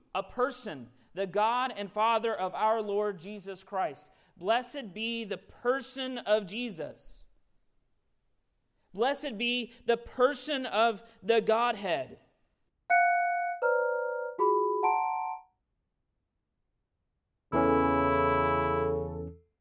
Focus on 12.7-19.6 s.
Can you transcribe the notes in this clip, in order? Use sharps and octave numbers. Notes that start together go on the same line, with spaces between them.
F5 F#5 F#6 C#7
B4 C5 D5 A#5 F6
F4 F#4 G#4 B5
F#5 A5 A#5 C6 D7
E2 C#3 E3 C#4 E4 A4